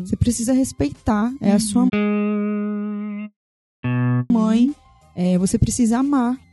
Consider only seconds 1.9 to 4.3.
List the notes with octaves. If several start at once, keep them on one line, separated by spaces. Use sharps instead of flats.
G#3
B2